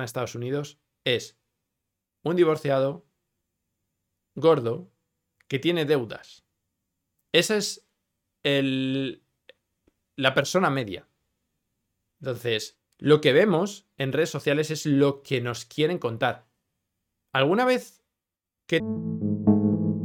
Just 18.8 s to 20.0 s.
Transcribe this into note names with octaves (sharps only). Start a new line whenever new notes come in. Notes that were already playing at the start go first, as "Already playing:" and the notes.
Already playing: G#2 A3
E3
G#2
G#2 A3
E3